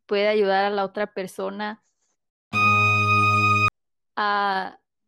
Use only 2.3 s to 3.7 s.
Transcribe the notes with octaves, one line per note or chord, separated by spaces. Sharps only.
G#2 D#6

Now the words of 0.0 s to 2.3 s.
puede ayudar a la otra persona